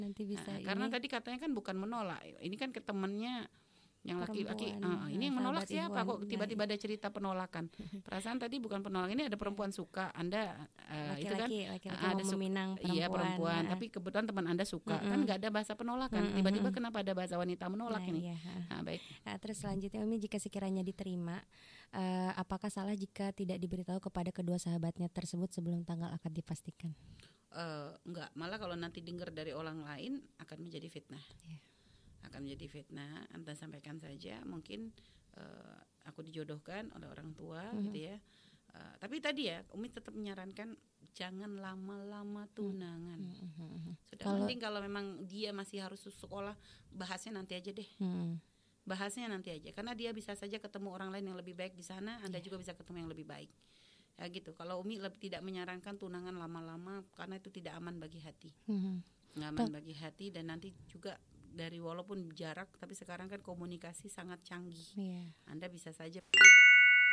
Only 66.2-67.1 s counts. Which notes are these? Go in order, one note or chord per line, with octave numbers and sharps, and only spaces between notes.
F#6 B6 C#7 F7